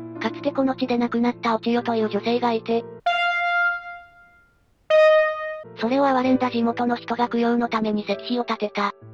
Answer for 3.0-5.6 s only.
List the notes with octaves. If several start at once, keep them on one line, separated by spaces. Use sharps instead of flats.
F5
D#5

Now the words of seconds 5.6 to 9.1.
それを憐れんだ地元の人が供養のために石碑を建てた。